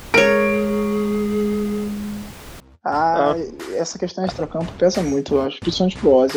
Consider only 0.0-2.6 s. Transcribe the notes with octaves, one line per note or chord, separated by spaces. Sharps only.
G#3 G#4 A#4 C#5 D7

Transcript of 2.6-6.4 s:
Ah, essa questão extra-campo pesa muito, eu acho. Principalmente pro Ozzy.